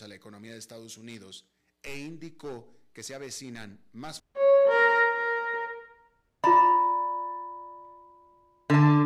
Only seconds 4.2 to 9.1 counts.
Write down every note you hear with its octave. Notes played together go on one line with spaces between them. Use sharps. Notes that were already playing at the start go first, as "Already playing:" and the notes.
C#5
A#4
A#4
F4 D5 A#5 B5
D3 A5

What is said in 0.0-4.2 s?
a la economía de Estados Unidos e indicó que se avecinan más